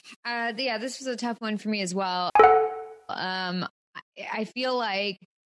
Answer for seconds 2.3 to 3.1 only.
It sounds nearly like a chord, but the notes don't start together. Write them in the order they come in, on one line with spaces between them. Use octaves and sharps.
G#5 A4 F#5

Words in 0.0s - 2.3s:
Uh, yeah, this was a tough one for me as well.